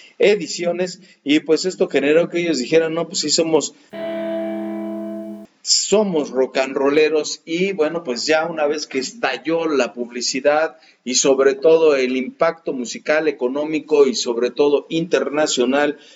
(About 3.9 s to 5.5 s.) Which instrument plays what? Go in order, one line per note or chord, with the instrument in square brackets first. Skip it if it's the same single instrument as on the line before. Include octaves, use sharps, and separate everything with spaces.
[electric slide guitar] G#3 E4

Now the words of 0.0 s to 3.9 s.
ediciones y pues esto generó que ellos dijeran no pues sí somos